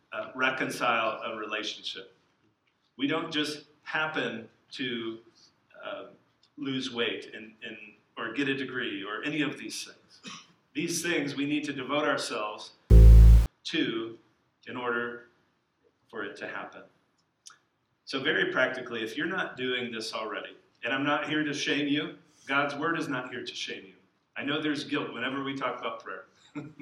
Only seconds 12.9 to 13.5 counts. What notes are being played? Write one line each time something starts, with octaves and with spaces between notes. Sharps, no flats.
A1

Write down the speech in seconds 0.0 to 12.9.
uh, reconcile a relationship. We don't just happen to uh, lose weight and, and or get a degree or any of these things. These things we need to devote ourselves